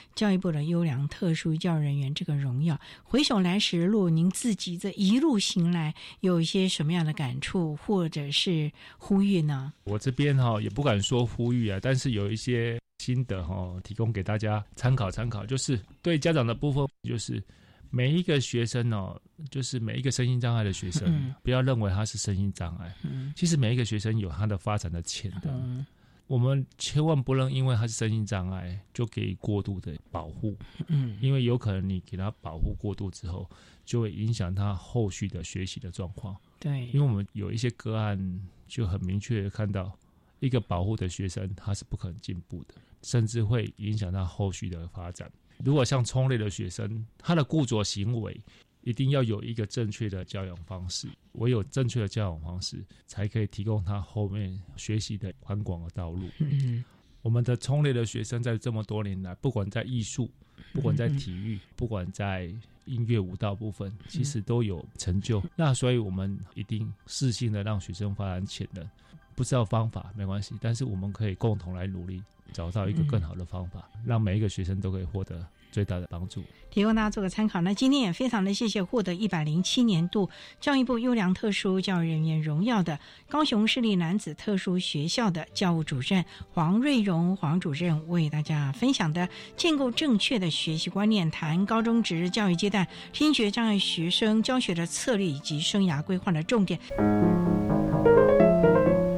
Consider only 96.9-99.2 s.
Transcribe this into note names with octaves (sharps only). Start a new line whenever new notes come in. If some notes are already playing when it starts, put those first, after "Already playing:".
Already playing: C#5
G#2
F3
G#2
G#1
G#1
A#4
G#3 C5
C#5
F3 E5
G#1 A#4
C5
F3 C#5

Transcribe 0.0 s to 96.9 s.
教育部的优良特殊教育人员这个荣耀。回首来时路，您自己这一路行来，有一些什么样的感触，或者是呼吁呢？我这边哈也不敢说呼吁啊，但是有一些心得哈，提供给大家参考参考，就是对家长的部分，就是。每一个学生哦，就是每一个身心障碍的学生，不要认为他是身心障碍。其实每一个学生有他的发展的潜能，我们千万不能因为他是身心障碍就给予过度的保护。嗯，因为有可能你给他保护过度之后，就会影响他后续的学习的状况。对，因为我们有一些个案就很明确的看到，一个保护的学生他是不可能进步的，甚至会影响他后续的发展。如果像冲类的学生，他的固着行为一定要有一个正确的教养方式，唯有正确的教养方式，才可以提供他后面学习的宽广的道路。嗯，我们的冲类的学生在这么多年来，不管在艺术，不管在体育，不管在音乐舞蹈部分，其实都有成就。那所以我们一定适性的让学生发展潜能。不知道方法没关系，但是我们可以共同来努力，找到一个更好的方法，让每一个学生都可以获得最大的帮助。提供大家做个参考。那今天也非常的谢谢获得一百零七年度教育部优良特殊教育人员荣耀的高雄市立男子特殊学校的教务主任黄瑞荣黄主任为大家分享的建构正确的学习观念，谈高中职教育阶段听觉障碍学生教学的策略以及生涯规划的重点。